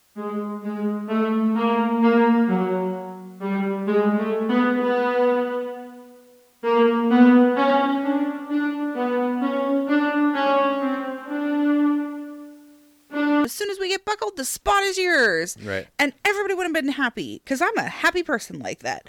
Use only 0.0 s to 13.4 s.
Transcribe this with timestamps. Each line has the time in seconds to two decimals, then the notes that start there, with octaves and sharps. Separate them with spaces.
0.17 G#3
0.63 G#3
1.09 A3
1.56 A#3
2.02 A#3
2.48 F#3
3.41 G3
3.87 G#3
4.18 A3
4.49 B3
4.80 B3
6.64 A#3
7.11 B3
7.57 C#4
8.04 D4
8.50 D4
8.95 B3
9.42 C#4
9.88 D4
10.35 C#4
10.81 C4
11.27 D4
13.13 D4